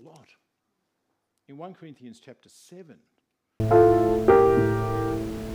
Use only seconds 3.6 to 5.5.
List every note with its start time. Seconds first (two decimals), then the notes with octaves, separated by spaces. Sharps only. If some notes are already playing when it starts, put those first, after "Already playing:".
Already playing: A2
3.71 F4 A4
4.28 G4 A#4
4.57 A2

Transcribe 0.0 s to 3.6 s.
lot. In 1 Corinthians chapter 7,